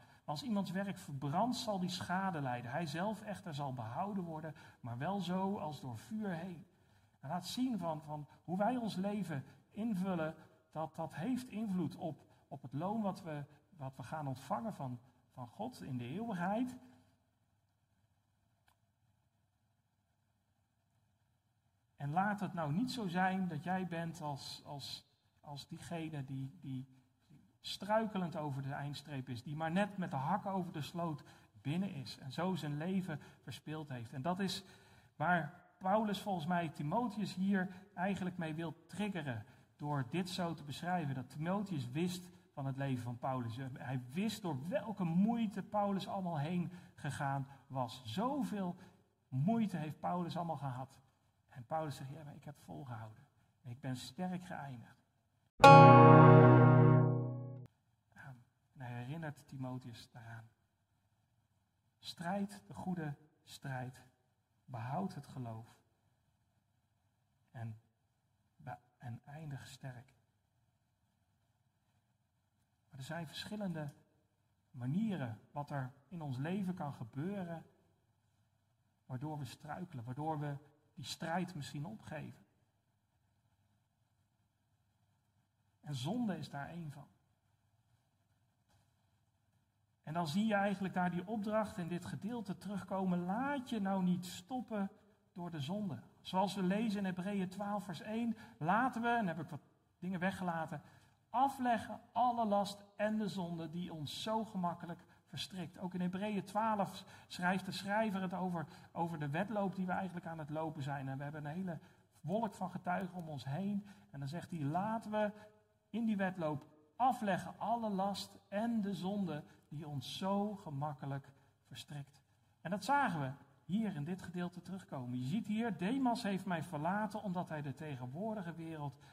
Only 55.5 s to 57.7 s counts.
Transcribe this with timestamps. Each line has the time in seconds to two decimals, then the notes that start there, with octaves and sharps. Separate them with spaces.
55.64 B2 D#3 C#4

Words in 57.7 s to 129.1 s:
En hij herinnert Timotheus daaraan. Strijd de goede strijd. Behoud het geloof. En, en eindig sterk. Maar er zijn verschillende manieren wat er in ons leven kan gebeuren. Waardoor we struikelen, waardoor we die strijd misschien opgeven. En zonde is daar één van. En dan zie je eigenlijk daar die opdracht in dit gedeelte terugkomen. Laat je nou niet stoppen door de zonde. Zoals we lezen in Hebreeën 12, vers 1. Laten we, en heb ik wat dingen weggelaten, afleggen alle last en de zonde die ons zo gemakkelijk verstrikt. Ook in Hebreeën 12 schrijft de schrijver het over, over de wedloop die we eigenlijk aan het lopen zijn. En we hebben een hele wolk van getuigen om ons heen. En dan zegt hij, laten we in die wedloop afleggen alle last en de zonde die ons zo gemakkelijk verstrikt. En dat zagen we hier in dit gedeelte terugkomen. Je ziet hier, Demas heeft mij verlaten omdat hij de tegenwoordige wereld